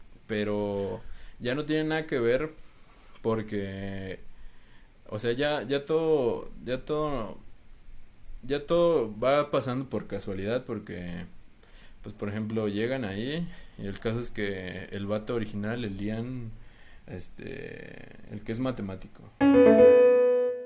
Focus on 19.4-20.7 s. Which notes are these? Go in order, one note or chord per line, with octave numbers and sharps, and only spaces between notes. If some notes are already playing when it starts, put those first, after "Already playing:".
C#4
B3
A3
B3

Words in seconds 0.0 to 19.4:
pero ya no tiene nada que ver porque, o sea, ya, ya todo, ya todo ya todo va pasando por casualidad porque pues por ejemplo llegan ahí y el caso es que el vato original el Ian este el que es matemático